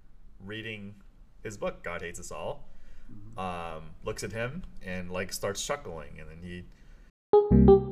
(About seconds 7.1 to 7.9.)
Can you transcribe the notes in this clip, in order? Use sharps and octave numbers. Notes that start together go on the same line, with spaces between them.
G#4
C2 C3 G3 A#3
G4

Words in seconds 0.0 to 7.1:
reading his book, God Hates Us All, um, looks at him and like starts chuckling, and then he